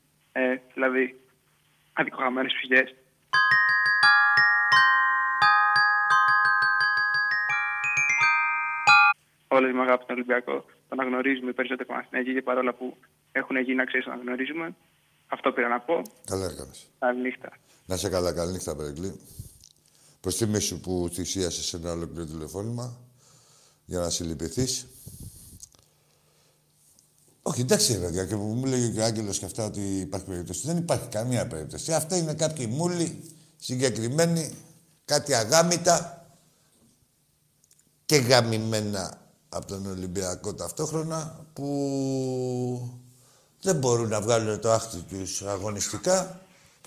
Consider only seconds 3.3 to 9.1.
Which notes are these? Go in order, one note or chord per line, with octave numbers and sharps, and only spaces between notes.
C6 D#6 G6 G#6
A#6
G#6
G#6
G#5 D6 F6 G#6
A#6
C6 G6 A#6
G#5 D#6 G6 G#6
G#6
C6 D#6 G6
G#6
G6
G6
C6 G6 G#6
G#6
G#6
A#6
G#5 D6 F6 D7
D#7
D7
C7
A#5 D#6 G6 D7
G#5 D6 F6 D#7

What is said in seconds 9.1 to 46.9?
Όλες με αγάπη στον Ολυμπιακό. Τον αναγνωρίζουμε οι περισσότεροι Παναθηναϊκοί και παρόλα που έχουν γίνει να ξέρεις τον αναγνωρίζουμε. Αυτό πήρα να πω. Καλά έκανες. Καλή νύχτα. Να σε καλά, καλή νύχτα, Περικλή. Προς τιμή σου που θυσίασες ένα ολόκληρο τηλεφώνημα για να συλληπιθείς. Όχι, εντάξει, ρε παιδιά, και που μου λέγει και ο Άγγελος και αυτά ότι υπάρχει περίπτωση. Δεν υπάρχει καμία περίπτωση. Αυτά είναι κάποιοι μούλοι συγκεκριμένοι, κάτι αγάμητα και γαμημένα από τον Ολυμπιακό ταυτόχρονα που δεν μπορούν να βγάλουν το άχτι τους αγωνιστικά